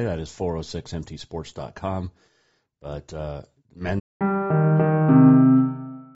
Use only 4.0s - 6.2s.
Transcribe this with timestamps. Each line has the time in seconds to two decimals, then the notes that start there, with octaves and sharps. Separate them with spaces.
4.21 G3
4.50 D#3
4.79 D#3
5.08 C3